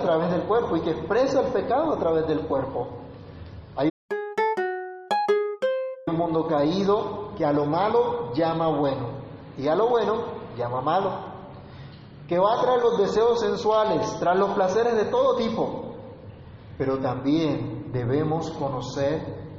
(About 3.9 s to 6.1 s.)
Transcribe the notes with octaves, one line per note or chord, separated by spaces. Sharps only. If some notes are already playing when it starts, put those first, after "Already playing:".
G#4
A4
F#4
G#5
G#4
C5